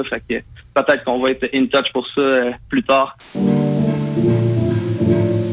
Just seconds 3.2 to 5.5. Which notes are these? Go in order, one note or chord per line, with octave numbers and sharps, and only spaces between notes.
D3 G3 A#3
D3 A3 E4
A#2 F3 A3
A2 F3 C4 E4
A2 F3 A3 D4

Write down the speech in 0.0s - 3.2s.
Fait que peut-être qu'on va être in touch pour ça euh, plus tard.